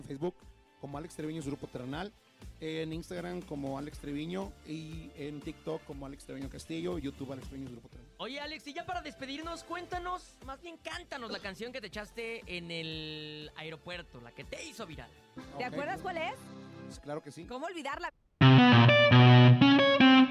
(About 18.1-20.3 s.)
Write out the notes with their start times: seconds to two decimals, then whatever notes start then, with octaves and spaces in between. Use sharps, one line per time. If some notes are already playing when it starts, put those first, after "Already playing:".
18.42 C3
18.58 B3
18.72 A#2
18.89 D5
19.12 B2
19.62 C#4
19.79 C#5
20.01 C4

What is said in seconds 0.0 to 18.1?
en Facebook como Alex Treviño, su grupo terrenal, en Instagram como Alex Treviño y en TikTok como Alex Treviño Castillo, YouTube Alex Treviño, grupo terrenal. Oye, Alex, y ya para despedirnos, cuéntanos, más bien cántanos la canción que te echaste en el aeropuerto, la que te hizo viral. ¿Te acuerdas cuál es? Pues claro que sí. ¿Cómo olvidar la